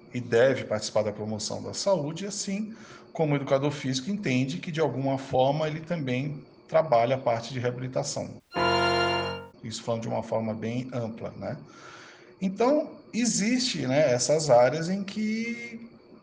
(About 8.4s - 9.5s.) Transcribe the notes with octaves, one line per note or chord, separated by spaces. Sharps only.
F#1 F4 A#4 B5 F6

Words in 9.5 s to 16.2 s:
Isso falando de uma forma bem ampla, né? Então, existe né, essas áreas em que,